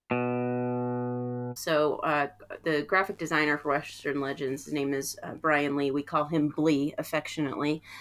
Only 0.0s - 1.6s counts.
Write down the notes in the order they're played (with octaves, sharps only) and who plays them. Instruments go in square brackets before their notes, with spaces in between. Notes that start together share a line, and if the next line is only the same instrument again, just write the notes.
[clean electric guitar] B2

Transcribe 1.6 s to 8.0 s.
So uh, the graphic designer for Western Legends, his name is uh, Brian Lee. We call him Blee affectionately,